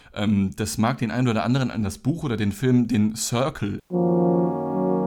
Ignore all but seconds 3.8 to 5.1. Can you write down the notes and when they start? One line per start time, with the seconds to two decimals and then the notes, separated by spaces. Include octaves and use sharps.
3.92 F#2 D#3 F3 A#3 C#4 F#4
4.74 F#3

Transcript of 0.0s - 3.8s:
Ähm, das mag den einen oder anderen an das Buch oder den Film Den Circle